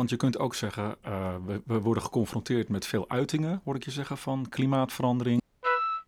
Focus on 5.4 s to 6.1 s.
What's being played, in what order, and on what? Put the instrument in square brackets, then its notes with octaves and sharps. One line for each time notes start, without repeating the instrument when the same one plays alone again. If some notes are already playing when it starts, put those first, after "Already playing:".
[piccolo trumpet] B4 [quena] E6